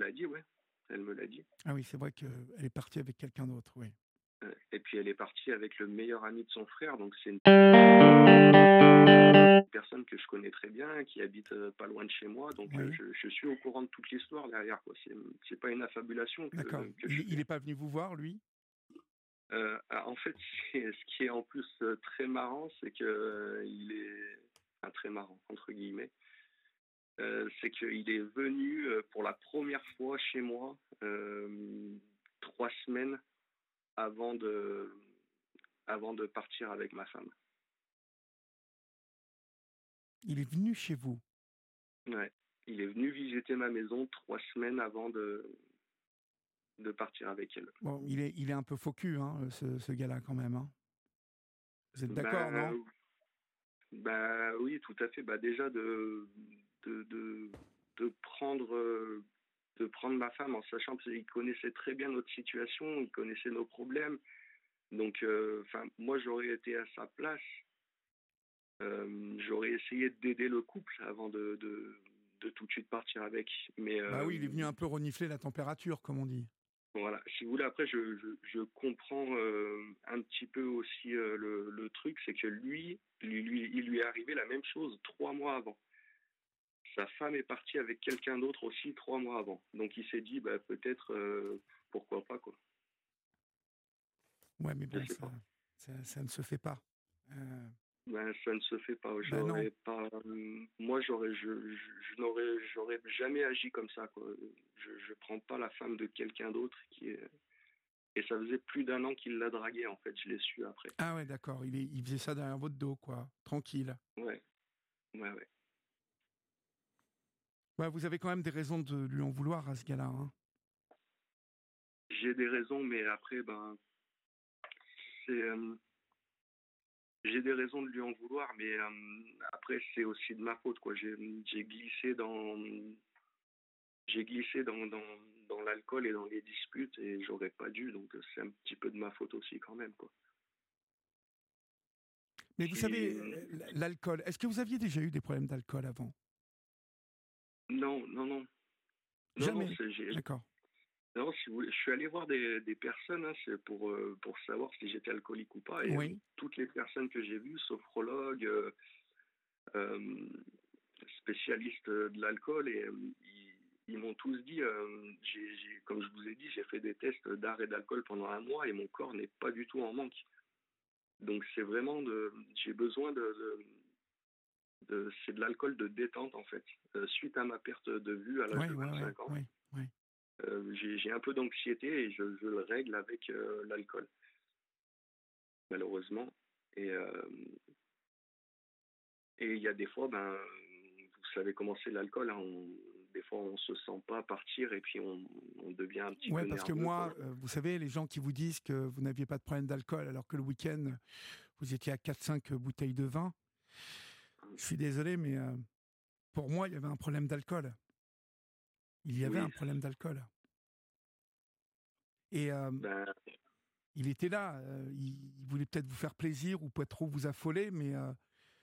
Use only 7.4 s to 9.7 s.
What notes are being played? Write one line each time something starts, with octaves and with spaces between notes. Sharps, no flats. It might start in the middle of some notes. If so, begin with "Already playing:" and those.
G3
A#3
D3
G3
G3
D3
G3
G3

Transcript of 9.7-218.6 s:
personne que je connais très bien, qui habite pas loin de chez moi, donc je, suis au courant de toute l'histoire derrière. C'est, pas une affabulation. D'accord. il n'est pas venu vous voir, lui? Euh, ah, en fait, ce qui est en plus euh, très marrant, c'est que euh, il est enfin, très marrant entre guillemets. c'est qu'il est venu pour la première fois chez moi trois semaines avant de avant de partir avec ma femme. Il est venu chez vous? Ouais, il est venu visiter ma maison trois semaines avant de de partir avec elle. Bon, il est, il est un peu faux hein, ce, ce gars-là, quand même. Hein. Vous êtes d'accord, bah, non? bah, Oui, tout à fait. Bah, déjà, de, de, de, prendre, de prendre ma femme en sachant qu'il connaissait très bien notre situation, il connaissait nos problèmes. Donc, euh, enfin, moi, j'aurais été à sa place. Euh, j'aurais essayé d'aider le couple avant de, de, de, tout de suite partir avec. Mais, bah oui, il est venu euh, un peu renifler la température, comme on dit. Voilà, si vous voulez, après, je, je, comprends euh, un petit peu aussi euh, le, le, truc, c'est que lui, lui, lui, il lui est arrivé la même chose trois mois avant. Sa femme est partie avec quelqu'un d'autre aussi trois mois avant. Donc il s'est dit, bah, peut-être, euh, pourquoi pas, quoi. Ouais, mais bon, ça, ça, ça, ne se fait pas. Ben, ça ne se fait pas. Ben pas. Moi, j'aurais, je, je, n'aurais, j'aurais jamais agi comme ça. Quoi. Je, je prends pas la femme de quelqu'un d'autre qui est. Et ça faisait plus d'un an qu'il l'a draguée, en fait. Je l'ai su après. Ah ouais, d'accord. Il, est, il faisait ça derrière votre dos, quoi. Tranquille. Ouais. Ouais, ouais. Ouais, vous avez quand même des raisons de lui en vouloir à ce gars-là. Hein. J'ai des raisons, mais après, ben, c'est. Euh, j'ai des raisons de lui en vouloir, mais euh, après c'est aussi de ma faute quoi. J'ai glissé dans j'ai glissé dans, dans, dans l'alcool et dans les disputes et j'aurais pas dû, donc c'est un petit peu de ma faute aussi quand même quoi. Mais vous savez, l'alcool, est-ce que vous aviez déjà eu des problèmes d'alcool avant Non, non, non. Jamais. D'accord. Non, si vous je suis allé voir des, des personnes hein, pour, euh, pour savoir si j'étais alcoolique ou pas. Et oui. toutes les personnes que j'ai vues, sophrologues, euh, euh, spécialistes de l'alcool, et ils, m'ont tous dit, comme je vous ai dit, j'ai fait des tests d'arrêt d'alcool pendant un mois et mon corps n'est pas du tout en manque. Donc c'est vraiment de, j'ai besoin de, de, c'est de l'alcool de détente en fait, suite à ma perte de vue à l'âge de 25 ans. Euh, j'ai un peu d'anxiété et je, le règle avec euh, l'alcool, malheureusement. Et euh, et il y a des fois, ben, vous savez comment c'est l'alcool. Hein, des fois, on se sent pas partir et puis on, devient un petit ouais, peu. parce que moi, vous savez, les gens qui vous disent que vous n'aviez pas de problème d'alcool alors que le week-end, vous étiez à 4-5 bouteilles de vin, je suis désolé, mais pour moi, il y avait un problème d'alcool. Il y avait un problème d'alcool. Et euh, ben. il était là. Euh, il, voulait peut-être vous faire plaisir ou peut-être trop vous affoler, mais euh,